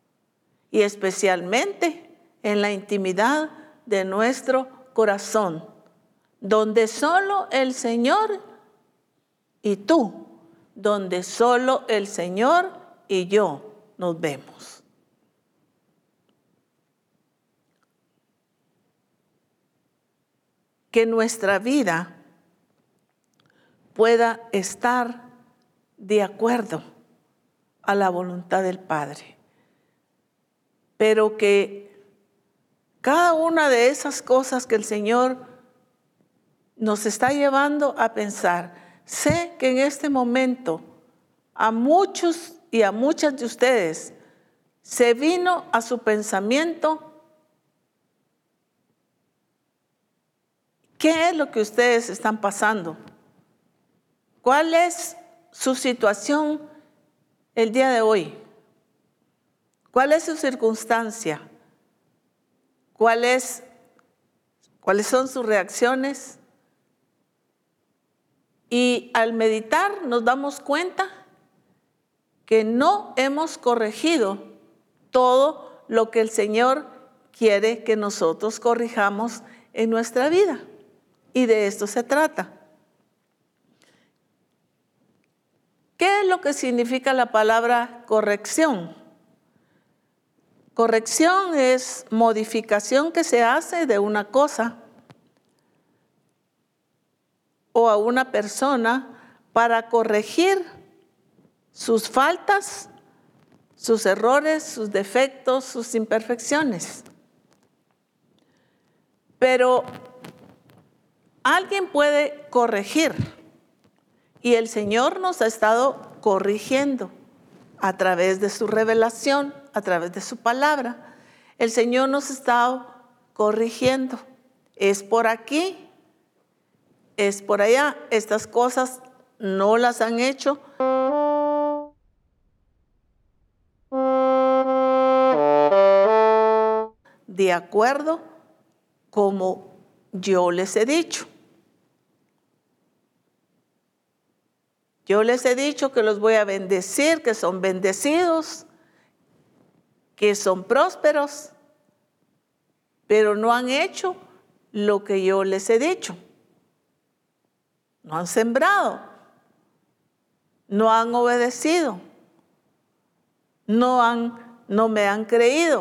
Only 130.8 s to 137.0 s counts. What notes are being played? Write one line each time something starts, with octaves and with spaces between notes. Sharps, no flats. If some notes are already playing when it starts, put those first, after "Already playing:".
Already playing: C4
D4
C4
C4
D3
G3
A3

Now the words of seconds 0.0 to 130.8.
y especialmente en la intimidad de nuestro corazón, donde solo el Señor y tú, donde solo el Señor y yo nos vemos. Que nuestra vida pueda estar de acuerdo a la voluntad del Padre. Pero que cada una de esas cosas que el Señor nos está llevando a pensar, sé que en este momento a muchos y a muchas de ustedes se vino a su pensamiento qué es lo que ustedes están pasando, cuál es su situación el día de hoy? ¿Cuál es su circunstancia? ¿Cuál es, ¿Cuáles son sus reacciones? Y al meditar nos damos cuenta que no hemos corregido todo lo que el Señor quiere que nosotros corrijamos en nuestra vida. Y de esto se trata. ¿Qué es lo que significa la palabra corrección? Corrección es modificación que se hace de una cosa o a una persona para corregir sus faltas, sus errores, sus defectos, sus imperfecciones. Pero alguien puede corregir y el Señor nos ha estado corrigiendo a través de su revelación, a través de su palabra. El Señor nos ha estado corrigiendo. Es por aquí, es por allá. Estas cosas no las han hecho